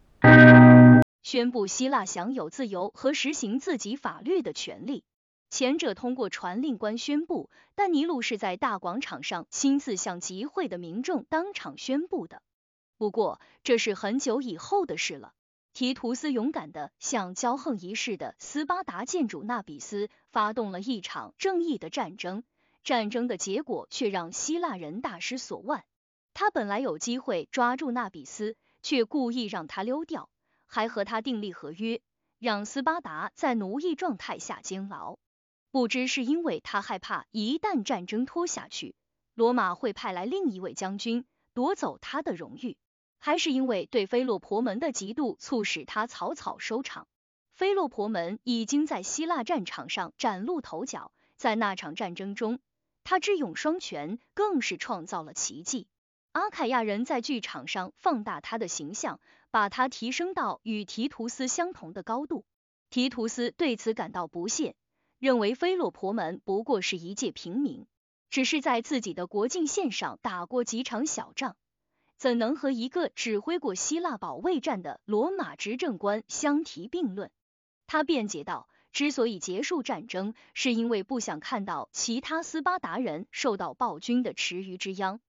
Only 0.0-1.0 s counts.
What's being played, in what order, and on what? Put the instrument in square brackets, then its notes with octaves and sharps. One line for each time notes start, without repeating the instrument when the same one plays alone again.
[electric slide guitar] B2 D#4 G4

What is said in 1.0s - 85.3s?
宣布希腊享有自由和实行自己法律的权利。前者通过传令官宣布，但尼禄是在大广场上亲自向集会的民众当场宣布的。不过这是很久以后的事了。提图斯勇敢的向骄横一世的斯巴达建主纳比斯发动了一场正义的战争，战争的结果却让希腊人大失所望。他本来有机会抓住纳比斯，却故意让他溜掉，还和他订立合约，让斯巴达在奴役状态下监牢。不知是因为他害怕一旦战争拖下去，罗马会派来另一位将军夺走他的荣誉，还是因为对菲洛婆门的嫉妒促使他草草收场。菲洛婆门已经在希腊战场上崭露头角，在那场战争中，他智勇双全，更是创造了奇迹。阿凯亚人在剧场上放大他的形象，把他提升到与提图斯相同的高度。提图斯对此感到不屑。认为菲洛婆门不过是一介平民，只是在自己的国境线上打过几场小仗，怎能和一个指挥过希腊保卫战的罗马执政官相提并论？他辩解道：“之所以结束战争，是因为不想看到其他斯巴达人受到暴君的池鱼之殃。